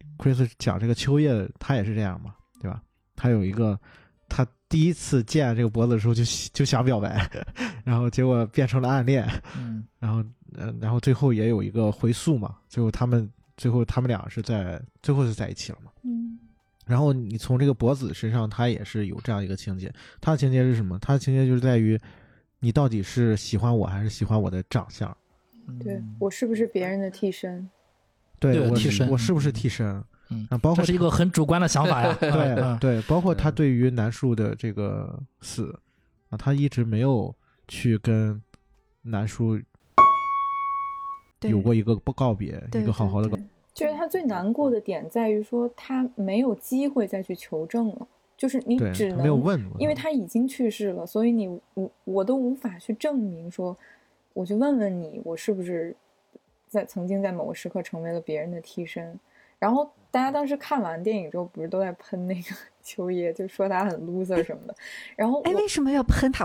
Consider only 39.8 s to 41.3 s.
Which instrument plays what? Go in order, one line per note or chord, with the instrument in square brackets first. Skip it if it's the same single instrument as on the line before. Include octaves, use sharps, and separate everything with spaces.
[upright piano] C#6